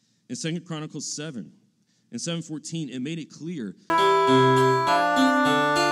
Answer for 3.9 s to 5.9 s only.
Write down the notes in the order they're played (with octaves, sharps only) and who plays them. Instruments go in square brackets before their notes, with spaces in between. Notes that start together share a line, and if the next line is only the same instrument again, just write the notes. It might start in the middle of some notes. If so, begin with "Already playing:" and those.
Already playing: [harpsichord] E3 [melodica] E4
[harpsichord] G3
C3
G4
[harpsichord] F3 [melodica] D4
[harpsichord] C4
D3
F4